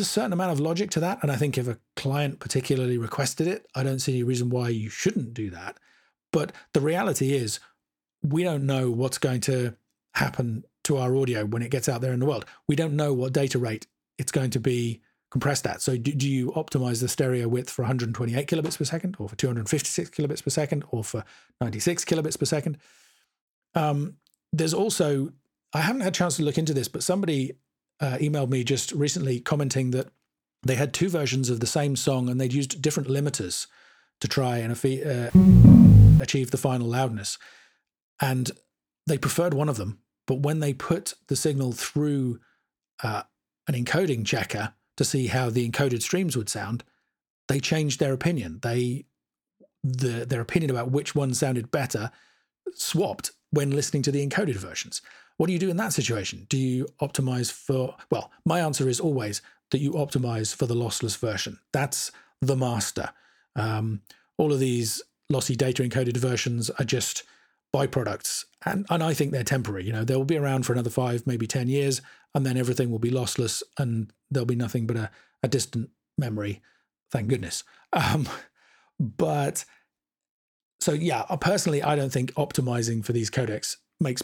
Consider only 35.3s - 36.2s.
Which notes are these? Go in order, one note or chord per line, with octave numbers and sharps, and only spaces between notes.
F#3
A#1
D#3 F#3 A#3 B3
G#1